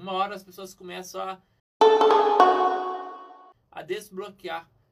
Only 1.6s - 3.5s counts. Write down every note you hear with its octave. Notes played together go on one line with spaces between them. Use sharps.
A4
A4
G#4
F#4